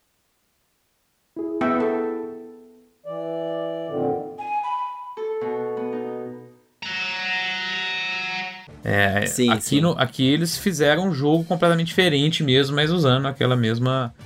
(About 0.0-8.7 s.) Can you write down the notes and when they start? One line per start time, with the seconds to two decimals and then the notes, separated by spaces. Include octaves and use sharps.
1.37 E4 G#4
1.61 B3 E5 G5
1.80 A4
3.06 E3 D5
3.88 F2 A#2 D3 D#3
4.39 G#5
4.64 B5
5.17 A4
5.41 B2
5.77 B3
5.93 D#4
6.83 F#5 A#5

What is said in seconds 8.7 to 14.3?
É, Sim, aqui, sim. No, aqui eles fizeram um jogo completamente diferente mesmo, mas usando aquela mesma.